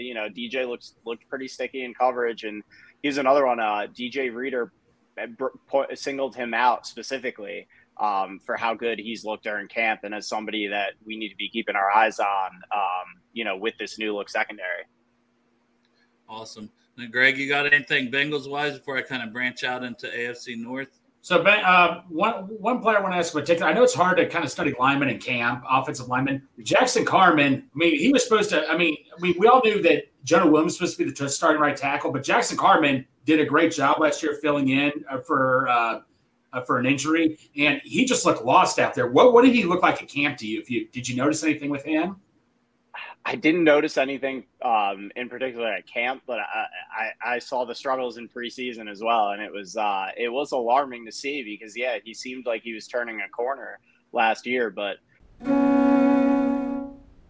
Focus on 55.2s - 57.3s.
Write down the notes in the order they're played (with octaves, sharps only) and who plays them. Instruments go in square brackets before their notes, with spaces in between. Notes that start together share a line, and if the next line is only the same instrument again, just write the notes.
[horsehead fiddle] B3 C#4